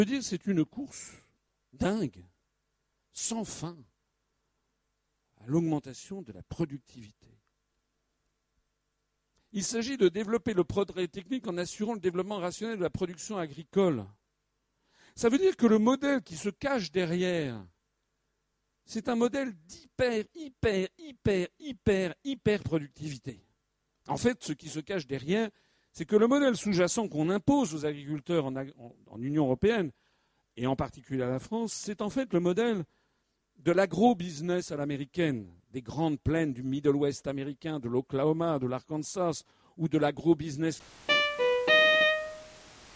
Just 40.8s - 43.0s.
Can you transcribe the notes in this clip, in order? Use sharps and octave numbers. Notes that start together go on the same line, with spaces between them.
D5
B4
D#5